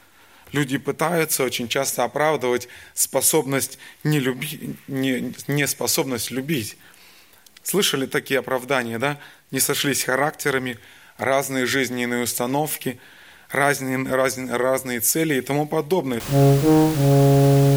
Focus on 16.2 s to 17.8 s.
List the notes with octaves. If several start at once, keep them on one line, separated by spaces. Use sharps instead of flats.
C#3
D#3
C#3